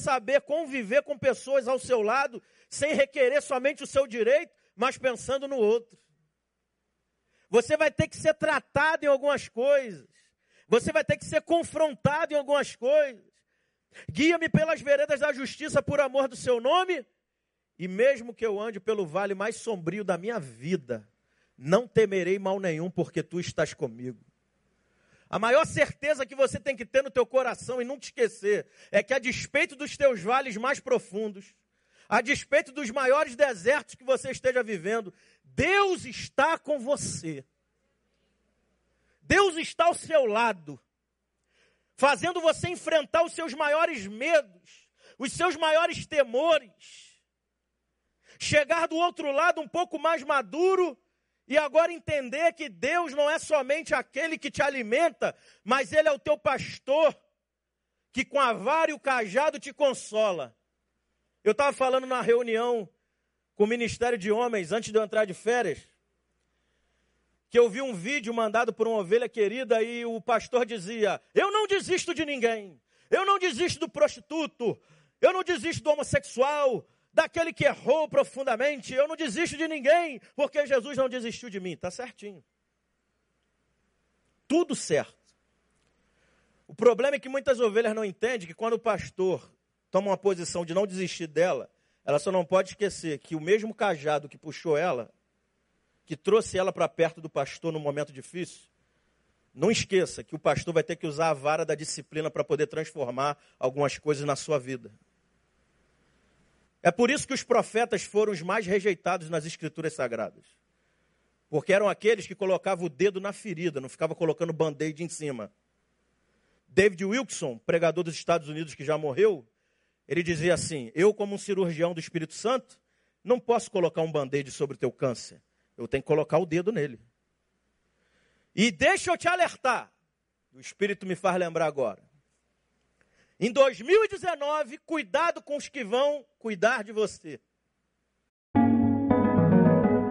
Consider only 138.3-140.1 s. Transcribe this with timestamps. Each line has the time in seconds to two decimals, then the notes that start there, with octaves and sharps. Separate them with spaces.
138.55 G#2 A#3 C#4
138.83 G#2
139.10 G#2 G#3 B3
139.24 G#3 B3
139.37 G#2 E3 G#3
139.52 F#3 A#3
139.65 G#2 G#3 B3
139.84 G#3 B3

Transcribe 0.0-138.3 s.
saber conviver com pessoas ao seu lado, sem requerer somente o seu direito, mas pensando no outro. Você vai ter que ser tratado em algumas coisas. Você vai ter que ser confrontado em algumas coisas. Guia-me pelas veredas da justiça por amor do seu nome, e mesmo que eu ande pelo vale mais sombrio da minha vida, não temerei mal nenhum, porque tu estás comigo. A maior certeza que você tem que ter no teu coração e nunca esquecer é que a despeito dos teus vales mais profundos, a despeito dos maiores desertos que você esteja vivendo, Deus está com você. Deus está ao seu lado fazendo você enfrentar os seus maiores medos, os seus maiores temores. Chegar do outro lado um pouco mais maduro e agora entender que Deus não é somente aquele que te alimenta, mas Ele é o teu pastor, que com a vara e o cajado te consola. Eu estava falando na reunião com o Ministério de Homens antes de eu entrar de férias que eu vi um vídeo mandado por uma ovelha querida e o pastor dizia: Eu não desisto de ninguém, eu não desisto do prostituto, eu não desisto do homossexual, daquele que errou profundamente, eu não desisto de ninguém, porque Jesus não desistiu de mim. Tá certinho. Tudo certo. O problema é que muitas ovelhas não entendem que quando o pastor toma uma posição de não desistir dela, ela só não pode esquecer que o mesmo cajado que puxou ela que trouxe ela para perto do pastor num momento difícil, não esqueça que o pastor vai ter que usar a vara da disciplina para poder transformar algumas coisas na sua vida. É por isso que os profetas foram os mais rejeitados nas escrituras sagradas. Porque eram aqueles que colocavam o dedo na ferida, não ficava colocando band-aid em cima. David Wilson, pregador dos Estados Unidos que já morreu, ele dizia assim: Eu, como um cirurgião do Espírito Santo, não posso colocar um band-aid sobre o teu câncer. Eu tenho que colocar o dedo nele. E deixa eu te alertar. O Espírito me faz lembrar agora. Em 2019, cuidado com os que vão cuidar de você.